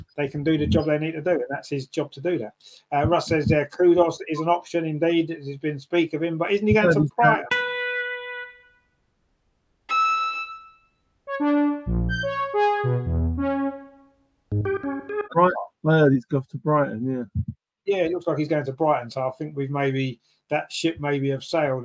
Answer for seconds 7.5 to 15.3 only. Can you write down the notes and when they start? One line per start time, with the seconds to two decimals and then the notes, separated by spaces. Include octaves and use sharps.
7.51 B4
9.89 E6
11.27 C#5
11.40 D4
11.86 A#1
12.09 G6
12.23 C#5
12.54 G#4
12.83 B2
13.05 E2
13.37 C#4
14.52 G#2
14.65 G4
14.83 C#4
15.09 G#4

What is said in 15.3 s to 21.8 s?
Brighton? Well, he's got to Brighton, yeah. Yeah, it looks like he's going to Brighton. So I think we've maybe that ship maybe have sailed.